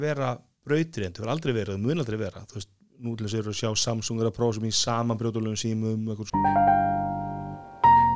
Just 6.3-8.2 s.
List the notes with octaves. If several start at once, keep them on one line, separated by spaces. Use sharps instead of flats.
G1 G2 G3 D4 A#5
G5
F5
G5
F1 F2 C3 A#3 A#5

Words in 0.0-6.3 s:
að vera brautrind, það er aldrei verið, það mun aldrei vera. Þú veist, nú til þess að sjá Samsung er að prófa sem í saman brjóðulegum símum eitthvað